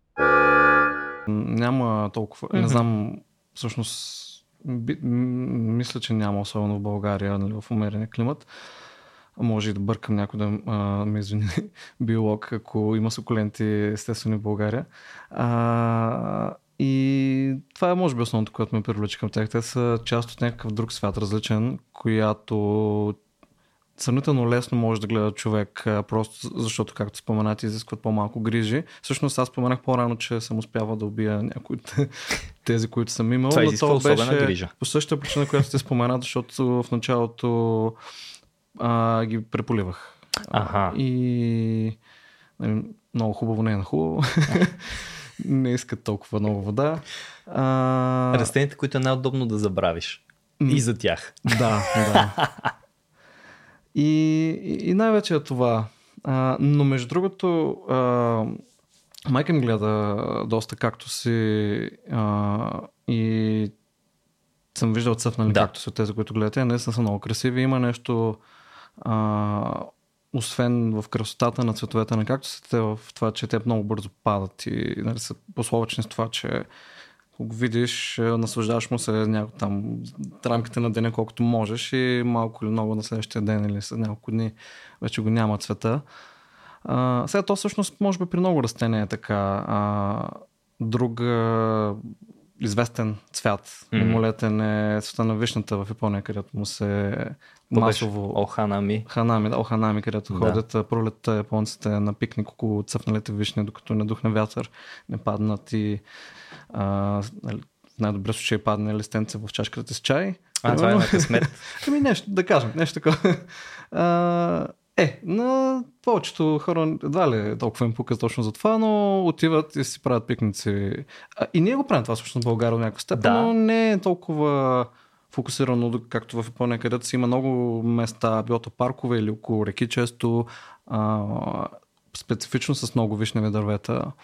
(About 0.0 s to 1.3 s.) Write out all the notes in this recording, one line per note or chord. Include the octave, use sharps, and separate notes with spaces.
D2 B4 D5 G#5 F6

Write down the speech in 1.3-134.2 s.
Няма толкова... Mm-hmm. Не знам, всъщност, би... мисля, че няма, особено в България, нали, в умерения климат. Може и да бъркам някой да а, ме извини биолог, ако има сукуленти естествено в България. А, и това е може би основното, което ме привлече към тях. Те са част от някакъв друг свят, различен, която сравнително лесно може да гледа човек, просто защото, както споменати, изискват по-малко грижи. Всъщност аз споменах по-рано, че съм успявал да убия някои от тези, които съм имал. Това но то беше грижа. По същата причина, която сте спомена, защото в началото а, ги преполивах. Аха. И нали, много хубаво не е на хубаво. не искат толкова много вода. А, Растенията, които е най-удобно да забравиш. И за тях. да, да. И, и, най-вече е това. А, но между другото, а, майка ми гледа доста както си а, и съм виждал цъфнали Да. както са тези, които гледате. Наистина са много красиви. Има нещо а, освен в красотата на цветовете на кактусите, в това, че те много бързо падат и нали, са пословични с това, че го видиш, е, наслаждаваш му се някакво там рамките на деня колкото можеш и малко или много на следващия ден или след няколко дни вече го няма цвета. А, сега то всъщност може би при много растения е така. А, друг а, известен цвят, Мгм. мимолетен е цвета на вишната в Япония, където му се масово... Оханами. Ханами, да, оханами, където Да. ходят пролетта японците на пикник около цъфналите вишни, докато не духне вятър, не паднат и а, нали, в най-добрия случай падне листенце в чашката с чай. А, това е на късмет. Ами нещо, да кажем, нещо такова. А, е, на повечето хора едва ли толкова им пука точно за това, но отиват и си правят пикници. А, и ние го правим това всъщност в България до някаква степен, Да. но не е толкова фокусирано, както в Япония, където си има много места, било то паркове или около реки често, а, специфично с много вишневи дървета.